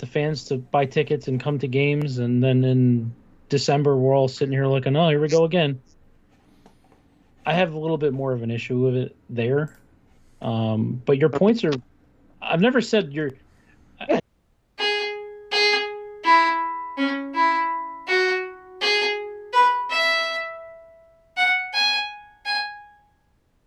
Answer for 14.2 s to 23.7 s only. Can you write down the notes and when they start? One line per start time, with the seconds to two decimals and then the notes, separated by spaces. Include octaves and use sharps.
14.79 G#4
15.52 G#4
16.24 E4
16.97 C#4
17.35 E4
18.07 F#4
18.81 G#4
19.53 B4
19.91 E5
21.37 F#5
21.74 G#5
22.46 G#5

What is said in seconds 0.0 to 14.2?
the fans to buy tickets and come to games, and then in December we're all sitting here looking, oh, here we go again. I have a little bit more of an issue with it there. Um, but your points are. I've never said your. I